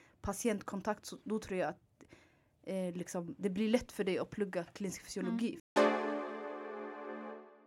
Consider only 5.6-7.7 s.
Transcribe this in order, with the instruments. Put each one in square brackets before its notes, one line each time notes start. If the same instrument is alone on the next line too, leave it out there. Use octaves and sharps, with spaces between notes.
[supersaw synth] A3 D4 F#4 G#4 C5 D5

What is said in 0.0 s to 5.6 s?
patientkontakt så då tror jag att eh, liksom, det blir lätt för dig att plugga klinisk fysiologi Mm.